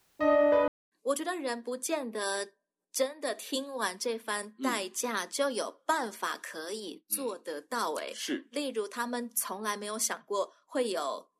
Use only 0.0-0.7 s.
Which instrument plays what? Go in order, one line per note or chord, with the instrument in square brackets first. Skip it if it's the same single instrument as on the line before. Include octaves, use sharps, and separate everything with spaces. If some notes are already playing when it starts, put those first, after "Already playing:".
[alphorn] D4 [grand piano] D#5
[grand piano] B4